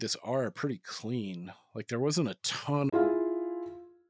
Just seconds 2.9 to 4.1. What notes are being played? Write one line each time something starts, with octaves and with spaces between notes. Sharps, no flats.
E4 F4 G#4 F5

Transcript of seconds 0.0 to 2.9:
this R pretty clean. Like there wasn't a ton